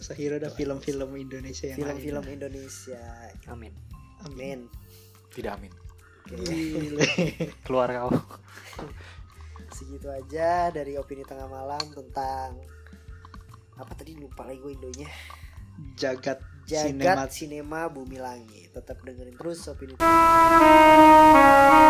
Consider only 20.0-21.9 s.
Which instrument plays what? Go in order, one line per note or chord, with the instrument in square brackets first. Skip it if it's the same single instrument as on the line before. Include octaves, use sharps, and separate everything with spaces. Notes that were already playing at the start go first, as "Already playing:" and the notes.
Already playing: [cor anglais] E4
E4
D#4
D#4
C#4
D#4